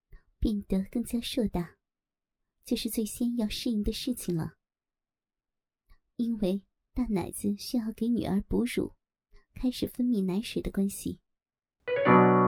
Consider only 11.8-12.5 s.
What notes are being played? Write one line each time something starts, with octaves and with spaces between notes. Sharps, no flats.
B4
C#5
B2 F#3 B3 D4 D5